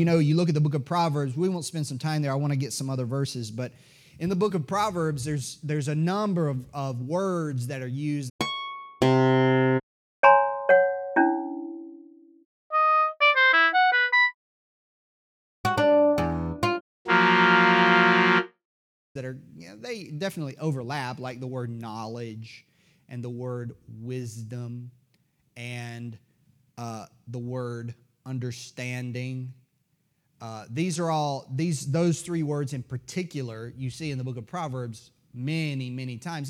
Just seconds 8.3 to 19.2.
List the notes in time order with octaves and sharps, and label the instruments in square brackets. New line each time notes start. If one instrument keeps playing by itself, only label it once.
[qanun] C#6
C3
[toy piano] C#5 G#5 A#5 C6
C#5 F#5
C#4 D4 E4
[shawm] D#5
D5
C5
E4
F#5
B4
B5
[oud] F#4
D4
E2
F4
[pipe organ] F3 F#3 A#3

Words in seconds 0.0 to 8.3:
You know, you look at the book of Proverbs, we won't spend some time there. I want to get some other verses, but in the book of Proverbs, there's, there's a number of, of words that are used